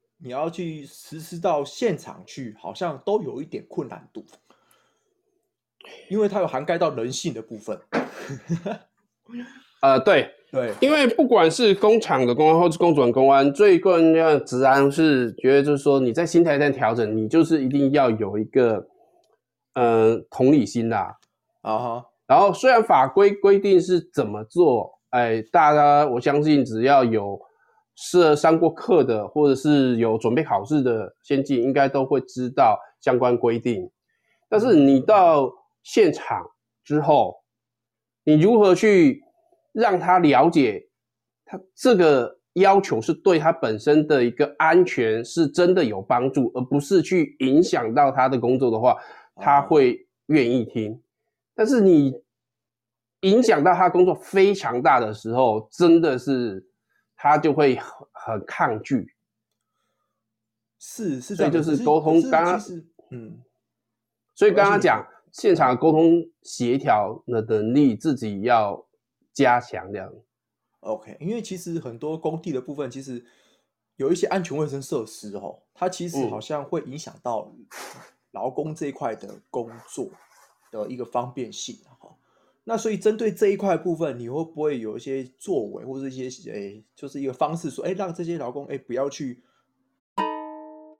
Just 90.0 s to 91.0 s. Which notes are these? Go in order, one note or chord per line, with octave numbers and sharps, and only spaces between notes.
D#4 A4 A#5 B5